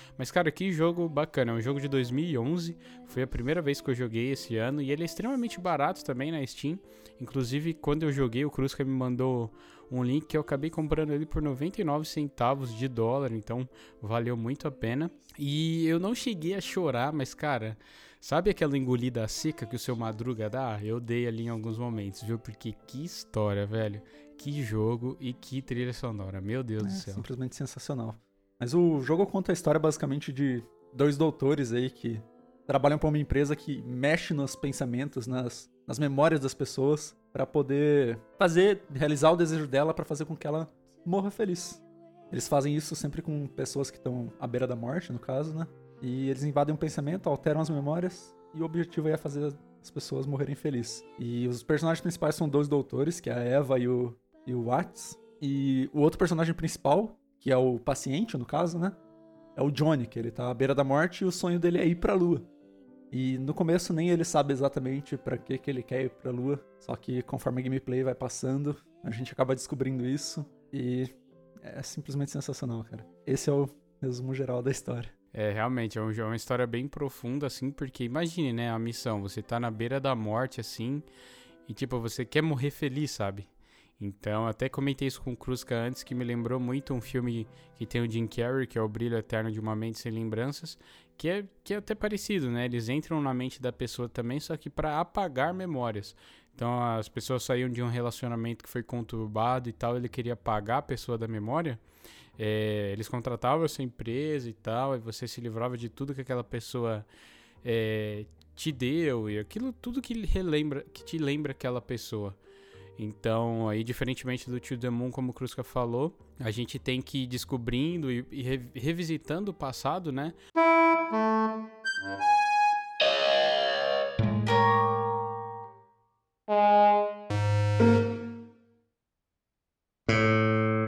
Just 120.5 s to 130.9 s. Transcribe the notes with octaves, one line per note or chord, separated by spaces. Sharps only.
E4
A3
G6
G2
G#5
C#5 D#5
A2 G#3
G4 A#4 C#5
G#3
G#2
A#3
A2